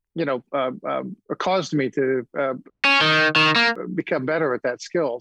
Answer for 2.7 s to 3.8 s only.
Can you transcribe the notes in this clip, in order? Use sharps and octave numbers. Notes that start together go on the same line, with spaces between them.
C#4
D#3
D#3
A#3